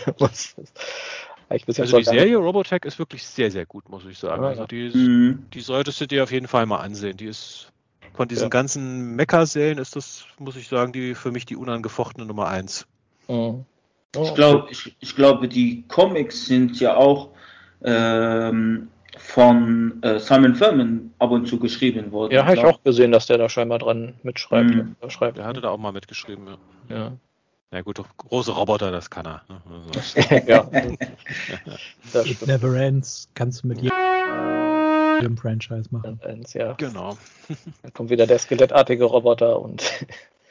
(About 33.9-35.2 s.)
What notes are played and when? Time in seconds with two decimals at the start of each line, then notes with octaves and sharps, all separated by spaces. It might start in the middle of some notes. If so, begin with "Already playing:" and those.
Already playing: F#4
34.27 A#2 F#3 D#4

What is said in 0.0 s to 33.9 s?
muss. Also die Serie Robotech ist wirklich sehr, sehr gut, muss ich sagen. Ja, also die, ist, mhm. die solltest du dir auf jeden Fall mal ansehen. Die ist von diesen ja. ganzen Mecha-Serien ist das, muss ich sagen, die für mich die unangefochtene Nummer eins. Mhm. Oh, ich, glaube, ich, ich glaube, die Comics sind ja auch ähm, von äh, Simon Furman ab und zu geschrieben wurde. Ja, habe ich auch gesehen, dass der da scheinbar dran mitschreibt. Mhm. Schreibt. Der hatte da auch mal mitgeschrieben. Ja. ja. Ja gut, große Roboter, das kann er. Ne? Also. ja. It never ends, kannst du mit ja.